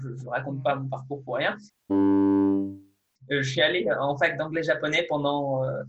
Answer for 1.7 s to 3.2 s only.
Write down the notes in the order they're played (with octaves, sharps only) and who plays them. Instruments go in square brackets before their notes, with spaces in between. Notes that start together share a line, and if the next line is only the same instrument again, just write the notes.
[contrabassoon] G2